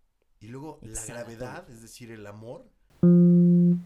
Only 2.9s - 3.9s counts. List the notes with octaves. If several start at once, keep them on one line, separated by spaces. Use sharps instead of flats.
F3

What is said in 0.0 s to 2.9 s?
y luego la gravedad, es decir, el amor,